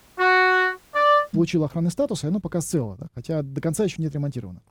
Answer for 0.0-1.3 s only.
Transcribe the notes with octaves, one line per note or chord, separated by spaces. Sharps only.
F#4
D5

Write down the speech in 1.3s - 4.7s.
получило охранный статус, и оно пока цело, да, хотя до конца еще не отремонтировано.